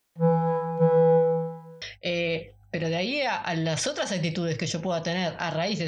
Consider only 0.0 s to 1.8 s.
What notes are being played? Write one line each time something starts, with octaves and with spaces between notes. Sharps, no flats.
E3
E3